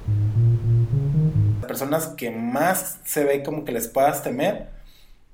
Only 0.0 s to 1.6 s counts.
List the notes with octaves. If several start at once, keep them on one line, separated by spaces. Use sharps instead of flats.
G#2
A#2
A#2
C#3
D#3
G#2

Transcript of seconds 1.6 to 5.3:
personas que más se ve como que les puedas temer